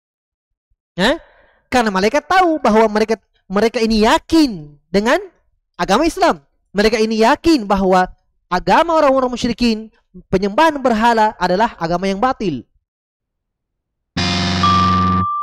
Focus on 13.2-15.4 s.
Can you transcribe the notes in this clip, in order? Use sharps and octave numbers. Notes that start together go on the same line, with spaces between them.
F#2 F4
D6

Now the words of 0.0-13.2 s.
Hah? Karena malaikat tahu bahwa mereka mereka ini yakin dengan agama Islam. Mereka ini yakin bahwa agama orang-orang musyrikin, penyembahan berhala adalah agama yang batil.